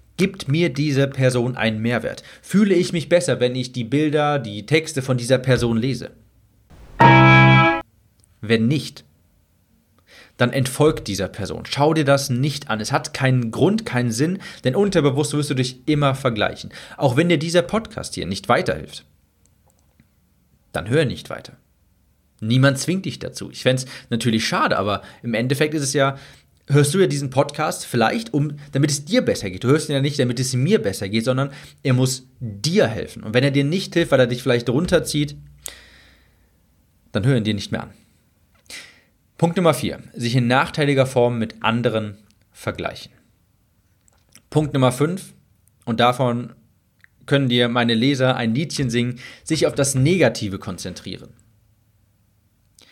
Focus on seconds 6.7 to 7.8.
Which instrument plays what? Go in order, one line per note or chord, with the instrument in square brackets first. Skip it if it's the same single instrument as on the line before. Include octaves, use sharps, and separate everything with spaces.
[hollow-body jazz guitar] C2 A#5 [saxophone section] C#4 E4